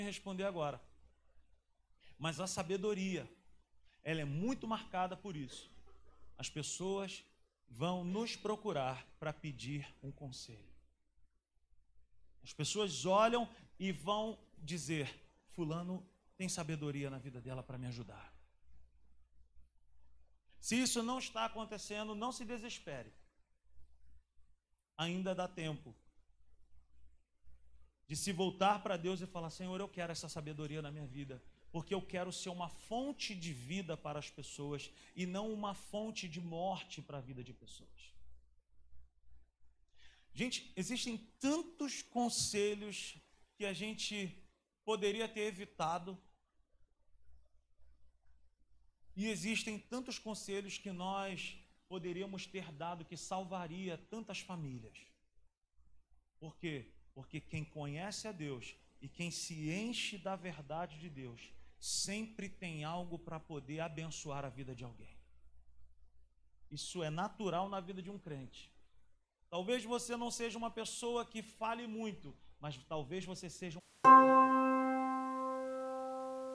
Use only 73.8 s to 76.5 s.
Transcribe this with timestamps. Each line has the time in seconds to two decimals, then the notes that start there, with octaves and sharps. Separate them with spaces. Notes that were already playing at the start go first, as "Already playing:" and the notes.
74.04 C4 C5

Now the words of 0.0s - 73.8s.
responder agora. Mas a sabedoria, ela é muito marcada por isso. As pessoas vão nos procurar para pedir um conselho. As pessoas olham e vão dizer: Fulano tem sabedoria na vida dela para me ajudar. Se isso não está acontecendo, não se desespere. Ainda dá tempo de se voltar para Deus e falar: Senhor, eu quero essa sabedoria na minha vida, porque eu quero ser uma fonte de vida para as pessoas e não uma fonte de morte para a vida de pessoas. Gente, existem tantos conselhos que a gente poderia ter evitado e existem tantos conselhos que nós poderíamos ter dado que salvaria tantas famílias. Por quê? Porque quem conhece a Deus e quem se enche da verdade de Deus sempre tem algo para poder abençoar a vida de alguém. Isso é natural na vida de um crente. Talvez você não seja uma pessoa que fale muito, mas talvez você seja